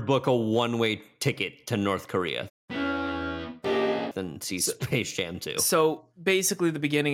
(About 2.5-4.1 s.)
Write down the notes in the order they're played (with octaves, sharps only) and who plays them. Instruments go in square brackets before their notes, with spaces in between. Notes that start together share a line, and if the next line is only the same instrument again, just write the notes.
[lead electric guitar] B3 E4 [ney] C#4
[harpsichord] A#1 [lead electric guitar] C#4 A4 [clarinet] G4 [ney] D#5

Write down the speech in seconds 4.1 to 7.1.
than see Space Jam 2. So basically, the beginning